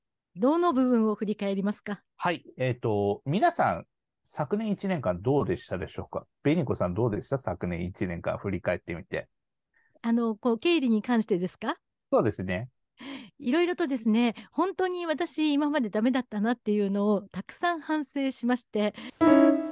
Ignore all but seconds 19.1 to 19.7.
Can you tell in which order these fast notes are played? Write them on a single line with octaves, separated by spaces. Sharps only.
E4 D#4 C#4